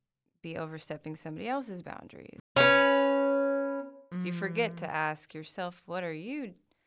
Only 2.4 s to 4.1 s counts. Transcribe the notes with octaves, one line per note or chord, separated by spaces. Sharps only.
C#4 B4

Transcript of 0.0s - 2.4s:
be overstepping somebody else's boundaries.